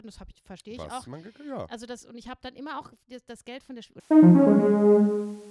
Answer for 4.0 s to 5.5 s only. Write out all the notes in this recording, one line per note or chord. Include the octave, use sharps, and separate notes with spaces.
D#4
F3
C#4
G#3
G#3